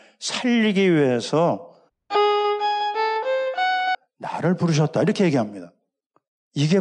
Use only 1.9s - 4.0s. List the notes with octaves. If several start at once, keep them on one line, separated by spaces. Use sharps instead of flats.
G#4
G#5
A4
C5
F#5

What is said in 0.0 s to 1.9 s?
살리기 위해서